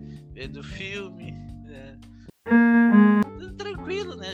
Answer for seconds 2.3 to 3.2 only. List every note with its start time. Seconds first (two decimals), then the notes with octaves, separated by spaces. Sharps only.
2.47 A#3
2.90 G#3